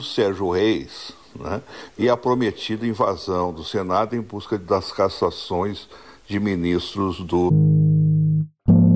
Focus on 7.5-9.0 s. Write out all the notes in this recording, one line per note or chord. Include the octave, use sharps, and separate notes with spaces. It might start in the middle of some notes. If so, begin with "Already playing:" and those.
Already playing: G#2 D#3 G#3
G#2 F3 A#3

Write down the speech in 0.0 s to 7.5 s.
Sérgio Reis né, e a prometida invasão do Senado em busca das cassações de ministros do